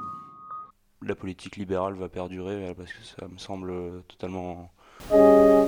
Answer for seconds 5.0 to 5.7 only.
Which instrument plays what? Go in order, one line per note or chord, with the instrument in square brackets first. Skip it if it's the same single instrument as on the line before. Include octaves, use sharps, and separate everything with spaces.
[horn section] G3 C#4 G#4 D#5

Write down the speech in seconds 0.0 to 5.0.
La politique libérale va perdurer euh, parce que ça me semble totalement